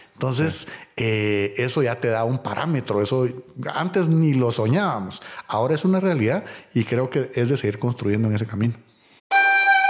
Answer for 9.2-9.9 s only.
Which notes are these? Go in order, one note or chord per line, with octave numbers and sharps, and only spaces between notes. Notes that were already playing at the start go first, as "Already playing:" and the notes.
G5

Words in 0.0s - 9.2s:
Entonces, eh, eso ya te da un parámetro. Eso antes ni lo soñábamos. Ahora es una realidad y creo que es de seguir construyendo en ese camino.